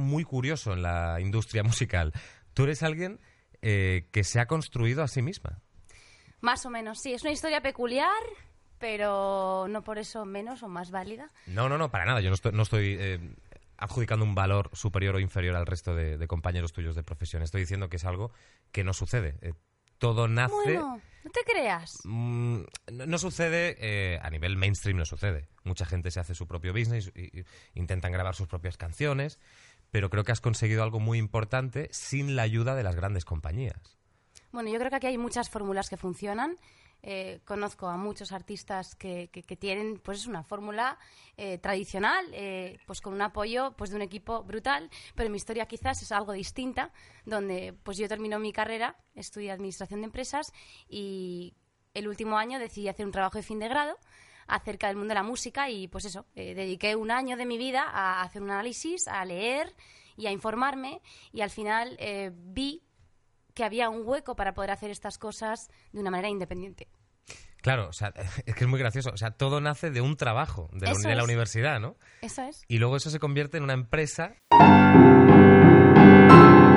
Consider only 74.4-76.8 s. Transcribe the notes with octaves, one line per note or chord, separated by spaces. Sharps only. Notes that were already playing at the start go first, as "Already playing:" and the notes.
A#5
G1 F5 A5
F2 C3
G1
F2 C3
G1
F2 C3 C6 E6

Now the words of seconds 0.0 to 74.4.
muy curioso en la industria musical. Tú eres alguien eh, que se ha construido a sí misma. Más o menos, sí. Es una historia peculiar, pero no por eso menos o más válida. No, no, no, para nada. Yo no estoy, no estoy eh, adjudicando un valor superior o inferior al resto de, de compañeros tuyos de profesión. Estoy diciendo que es algo que no sucede. Eh, todo nace... Bueno, no te creas. Mm, no, sucede eh, a nivel mainstream, no sucede. Mucha gente se hace su propio business y, y intentan grabar sus propias canciones, pero creo que has conseguido algo muy importante sin la ayuda de las grandes compañías. Bueno, yo creo que aquí hay muchas fórmulas que funcionan. Eh, conozco a muchos artistas que, que- que tienen pues es una fórmula eh, tradicional, eh, pues con un apoyo pues de un equipo brutal, pero mi historia quizás es algo distinta, donde pues yo termino mi carrera, estudié administración de empresas y el último año decidí hacer un trabajo de fin de grado acerca del mundo de la música y pues eso, eh, dediqué un año de mi vida a hacer un análisis, a leer y a informarme y al final eh, vi que había un hueco para poder hacer estas cosas de una manera independiente. Claro, o sea, es que es muy gracioso. O sea, todo nace de un trabajo de la, de universidad, ¿no? Eso es, Y luego eso se convierte en una empresa